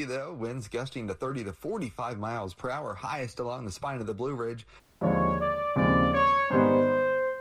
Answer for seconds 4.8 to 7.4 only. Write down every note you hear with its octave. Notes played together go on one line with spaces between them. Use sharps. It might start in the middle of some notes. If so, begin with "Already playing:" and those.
D#2 D3 F3 G#3 C#5
D5
D#2 C#3 F3 G#3 C4 D5
C#5
G#2 D#3 G3 B3 C5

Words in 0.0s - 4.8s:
though. Winds gusting to 30 to 45 miles per hour, highest along the spine of the Blue Ridge.